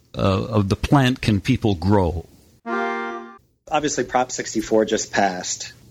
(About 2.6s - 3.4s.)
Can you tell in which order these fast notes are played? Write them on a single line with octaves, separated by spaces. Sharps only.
A#3 F4 G4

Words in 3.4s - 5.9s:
obviously Prop 64 just passed,